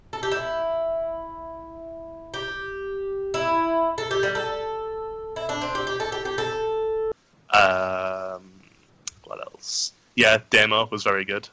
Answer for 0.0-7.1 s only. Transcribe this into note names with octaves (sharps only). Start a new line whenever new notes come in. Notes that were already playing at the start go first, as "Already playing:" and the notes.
A4
G4
E4
G4
E4
A4
G4
G3
A4
E4
D4
C4
G4
G4
A4
G4
G4
A4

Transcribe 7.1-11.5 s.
Um, what else? Yeah, Damo was very good.